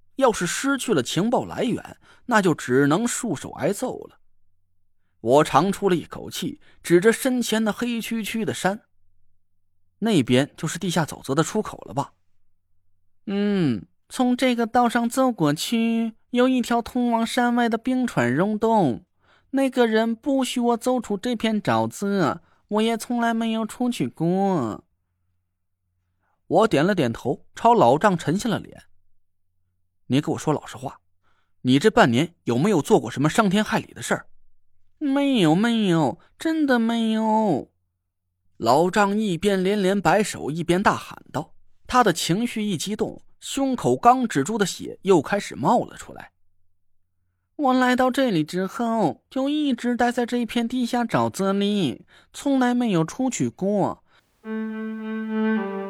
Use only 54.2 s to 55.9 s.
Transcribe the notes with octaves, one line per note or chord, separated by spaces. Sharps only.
A3
A3
A3
A3
G3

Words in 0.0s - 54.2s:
要是失去了情报来源，那就只能束手挨揍了。我长出了一口气，指着身前的黑黢黢的山，那边就是地下沼泽的出口了吧？嗯，从这个道上走过去，有一条通往山外的冰川溶洞。那个人不许我走出这片沼泽，我也从来没有出去过。我点了点头，朝老丈沉下了脸。你给我说老实话，你这半年有没有做过什么伤天害理的事儿？没有，没有，真的没有。老丈一边连连摆手，一边大喊道：“他的情绪一激动，胸口刚止住的血又开始冒了出来。我来到这里之后，就一直待在这片地下沼泽里，从来没有出去过。